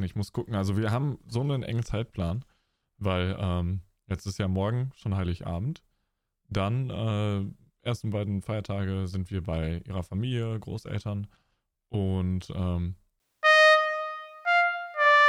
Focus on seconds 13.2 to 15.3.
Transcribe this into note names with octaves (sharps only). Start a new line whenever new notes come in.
D#5
F5
D5